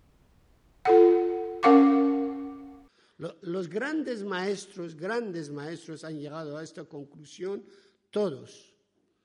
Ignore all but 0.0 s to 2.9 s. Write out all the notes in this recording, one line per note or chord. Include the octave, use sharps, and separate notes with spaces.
F4 A4 F#5
C#4 A#4 F5 F#5 C#6 D6